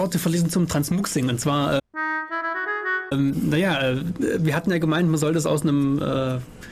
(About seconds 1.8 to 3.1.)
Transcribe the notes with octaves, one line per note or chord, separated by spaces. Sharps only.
D#4
E4
E4
F#4
G#4
F#4